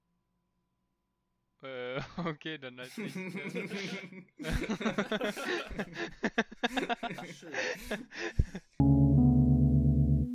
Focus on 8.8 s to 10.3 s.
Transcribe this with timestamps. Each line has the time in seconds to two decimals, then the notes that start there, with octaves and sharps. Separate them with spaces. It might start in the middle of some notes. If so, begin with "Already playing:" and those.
Already playing: D2 C#3 C#4
9.18 B3